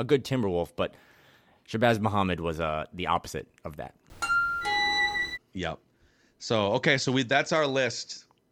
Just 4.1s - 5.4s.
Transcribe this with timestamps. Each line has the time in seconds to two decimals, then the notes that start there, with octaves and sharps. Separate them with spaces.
4.22 F6
4.65 G#4 B6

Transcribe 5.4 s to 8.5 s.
Yep. So okay, so we that's our list.